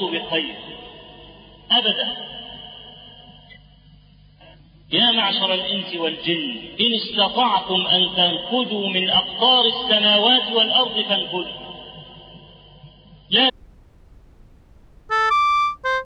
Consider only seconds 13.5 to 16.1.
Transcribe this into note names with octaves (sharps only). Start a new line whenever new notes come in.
A4
D6
C5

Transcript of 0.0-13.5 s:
بخير. أبدا. يا معشر الإنس والجن إن استطعتم أن تنفذوا من أقطار السماوات والأرض فانفذوا. لا